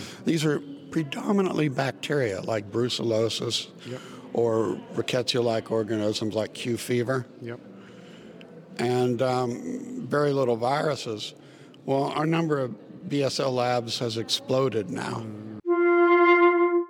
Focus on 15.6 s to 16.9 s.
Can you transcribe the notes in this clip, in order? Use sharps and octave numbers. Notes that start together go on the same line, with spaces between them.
F4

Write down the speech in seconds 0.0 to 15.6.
These are predominantly bacteria like brucellosis or rickettsia like organisms like Q fever Yep. and um, very little viruses. Well, our number of BSL labs has exploded now